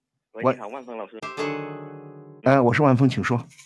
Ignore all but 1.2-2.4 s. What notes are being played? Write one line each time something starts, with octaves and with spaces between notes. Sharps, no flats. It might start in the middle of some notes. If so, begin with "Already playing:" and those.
G4 C5 E5
D3 D#3 F#3 G#4 E5 F#5